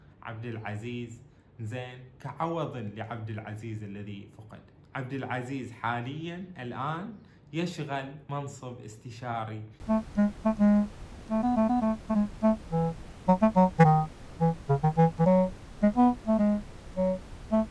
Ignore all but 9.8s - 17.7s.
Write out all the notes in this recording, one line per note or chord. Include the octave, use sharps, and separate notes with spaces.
A3
G#3
A3
G#3
A3
B3
A3
B3
A3
A3
G#3
A3
E3
F#3
A3
F#3
E3
D#3
E3
C#3
D#3
E3
E3
F#3
G#3
B3
A3
G#3
F#3
A3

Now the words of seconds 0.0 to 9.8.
عبد العزيز زين كعوض لعبد العزيز الذي فقد. عبد العزيز حاليا الآن يشغل منصب استشاري